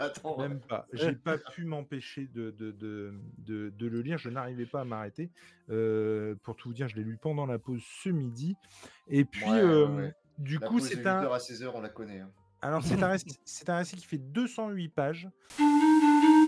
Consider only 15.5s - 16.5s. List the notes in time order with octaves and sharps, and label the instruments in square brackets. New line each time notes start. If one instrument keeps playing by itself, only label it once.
[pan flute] D4
D#4
D4
D#4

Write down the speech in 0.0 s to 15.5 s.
Attends. Même pas. J'ai pas pu m'empêcher de, de, de, de, de le lire. Je n'arrivais pas à m'arrêter. Euh, pour tout vous dire, je l'ai lu pendant la pause ce midi. Et puis, Ouais, euh, ouais, ouais. du La coup, c'est 8 un. heures à 16h, on la connaît. hein. Alors, c'est un, récit, c'est un récit qui fait 208 pages.